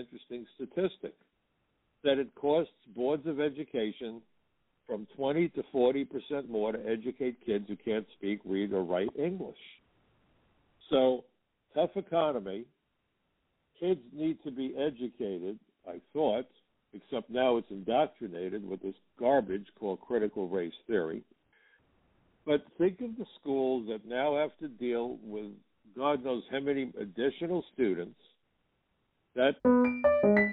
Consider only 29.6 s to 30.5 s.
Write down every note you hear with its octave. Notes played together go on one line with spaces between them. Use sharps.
B3
D7
D5
G#3
B6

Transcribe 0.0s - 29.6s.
interesting statistic that it costs boards of education from 20 to 40 percent more to educate kids who can't speak, read, or write English. So, tough economy. Kids need to be educated, I thought, except now it's indoctrinated with this garbage called critical race theory. But think of the schools that now have to deal with God knows how many additional students. That